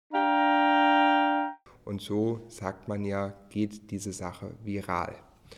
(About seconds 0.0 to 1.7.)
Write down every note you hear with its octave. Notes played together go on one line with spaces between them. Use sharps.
D4 F5 G5 A#5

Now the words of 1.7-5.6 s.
und so sagt man ja, geht diese Sache viral.